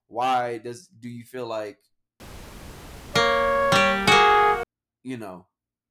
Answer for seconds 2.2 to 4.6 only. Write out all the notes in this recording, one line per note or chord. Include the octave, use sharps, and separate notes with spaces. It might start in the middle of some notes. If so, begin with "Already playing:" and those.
A#3 C#5
G3 G4
A#3 F#4 G#4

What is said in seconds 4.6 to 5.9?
you know